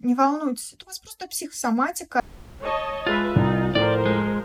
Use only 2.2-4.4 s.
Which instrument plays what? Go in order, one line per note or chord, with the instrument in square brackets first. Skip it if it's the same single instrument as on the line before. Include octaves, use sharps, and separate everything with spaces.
[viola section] C#5 D#5 A5
[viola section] G#3 B4 E5 [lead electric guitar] F4
[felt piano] C2 [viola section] D#4
[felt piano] A2 [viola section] F3 A#4 C5 [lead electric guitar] D5
[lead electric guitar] G#3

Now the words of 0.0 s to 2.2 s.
не волнуйтесь, это у вас просто психосоматика